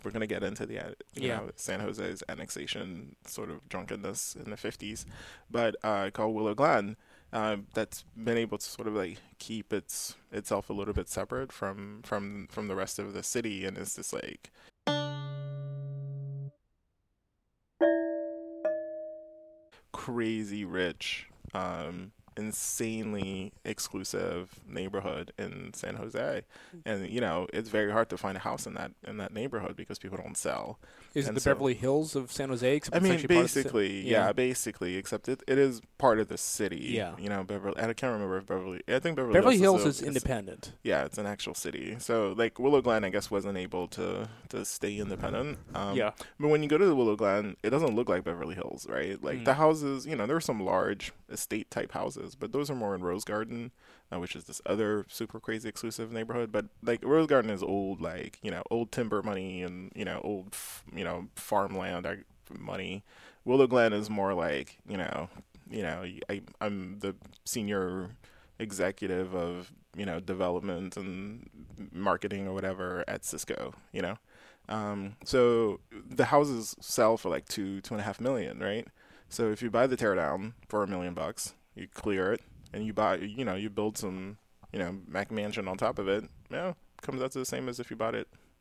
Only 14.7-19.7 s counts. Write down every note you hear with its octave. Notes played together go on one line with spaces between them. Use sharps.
C#3 D4
E4 D5 E5
D#5